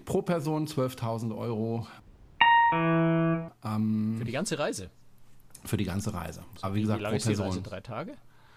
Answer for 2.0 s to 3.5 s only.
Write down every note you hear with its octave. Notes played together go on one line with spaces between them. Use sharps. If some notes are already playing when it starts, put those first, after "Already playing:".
A#5
E3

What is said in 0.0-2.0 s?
Pro Person 12.000 Euro.